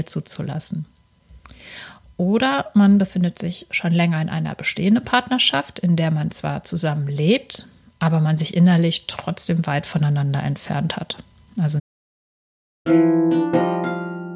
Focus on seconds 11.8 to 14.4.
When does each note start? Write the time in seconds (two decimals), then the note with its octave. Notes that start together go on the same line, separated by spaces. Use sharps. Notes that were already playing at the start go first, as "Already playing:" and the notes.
12.86 E3 F3
13.31 D4
13.53 F3 G3 D#5
13.84 F5